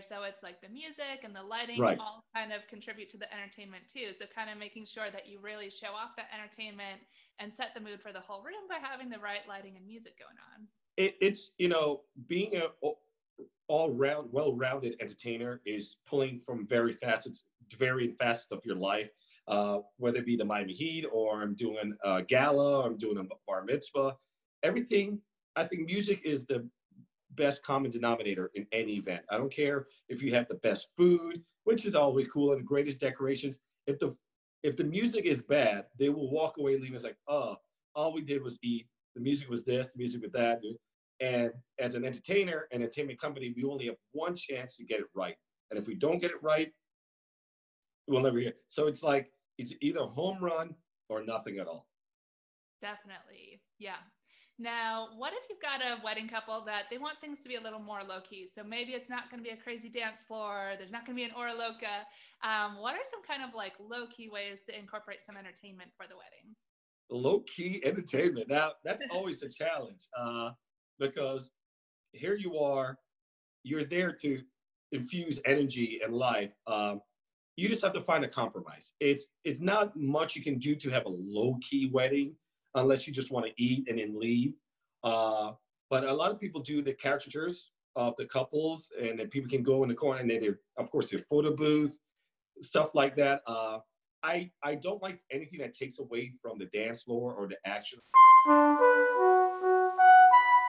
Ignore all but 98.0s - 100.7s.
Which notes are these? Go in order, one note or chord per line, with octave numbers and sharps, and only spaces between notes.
C6
D4
B4
F#4
F#4
F#5
B5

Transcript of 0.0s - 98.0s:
So it's like the music and the lighting right. all kind of contribute to the entertainment too. So kind of making sure that you really show off that entertainment and set the mood for the whole room by having the right lighting and music going on. It, it's, you know, being a all round, well-rounded entertainer is pulling from very facets, varying facets of your life. Uh, whether it be the Miami Heat or I'm doing a gala, or I'm doing a bar mitzvah, everything. I think music is the best common denominator in any event. I don't care if you have the best food, which is always cool, and the greatest decorations. If the if the music is bad, they will walk away leaving. It's like, oh, all we did was eat. The music was this, the music was that. And as an entertainer and entertainment company, we only have one chance to get it right. And if we don't get it right, we'll never hear. So it's like it's either home run or nothing at all. Definitely. Yeah. Now, what if you've got a wedding couple that they want things to be a little more low key? So maybe it's not going to be a crazy dance floor. There's not going to be an Hora Loca. Um, what are some kind of like low key ways to incorporate some entertainment for the wedding? Low key entertainment. Now, that's always a challenge uh, because here you are, you're there to infuse energy and life. Um, you just have to find a compromise. It's it's not much you can do to have a low key wedding unless you just want to eat and then leave. Uh, but a lot of people do the caricatures of the couples, and then people can go in the corner and then, of course, their photo booth, stuff like that. Uh, I I don't like anything that takes away from the dance floor or the action